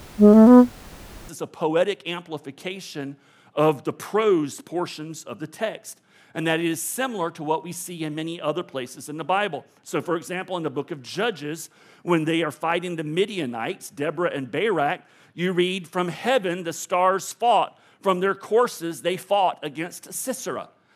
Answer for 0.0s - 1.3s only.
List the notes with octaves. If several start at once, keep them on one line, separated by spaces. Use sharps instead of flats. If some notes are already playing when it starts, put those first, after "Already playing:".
G#3
A3
B3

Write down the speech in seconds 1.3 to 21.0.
is a poetic amplification of the prose portions of the text and that it is similar to what we see in many other places in the Bible. So, for example, in the book of Judges, when they are fighting the Midianites, Deborah and Barak, you read, From heaven the stars fought, from their courses they fought against Sisera.